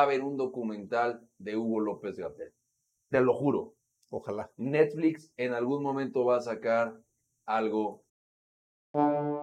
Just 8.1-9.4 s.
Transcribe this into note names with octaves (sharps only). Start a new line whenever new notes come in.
D3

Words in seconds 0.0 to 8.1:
haber un documental de Hugo López Gatel. Te lo juro. Ojalá. Netflix en algún momento va a sacar algo,